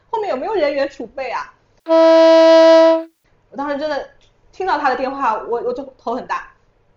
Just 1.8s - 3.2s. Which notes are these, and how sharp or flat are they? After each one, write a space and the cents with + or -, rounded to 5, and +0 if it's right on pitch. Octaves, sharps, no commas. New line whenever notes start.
E4 -20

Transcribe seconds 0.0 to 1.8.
后面有没有人员储备啊？”